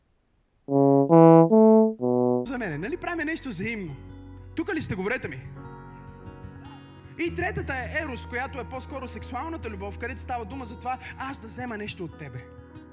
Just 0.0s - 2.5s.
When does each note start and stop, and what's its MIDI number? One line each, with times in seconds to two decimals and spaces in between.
0.70 1.02 49
1.10 1.42 52
1.51 1.89 57
2.01 2.42 47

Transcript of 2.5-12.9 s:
за мене. Нали правим нещо взаимно? Тук ли сте, говорете ми? И третата е ерос, която е по-скоро сексуалната любов, където става дума за това аз да взема нещо от тебе.